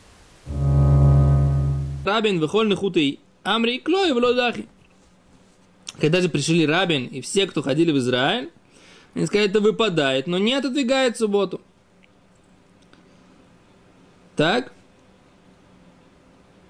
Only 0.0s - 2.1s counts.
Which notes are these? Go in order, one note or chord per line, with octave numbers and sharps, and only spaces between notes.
D2 C#3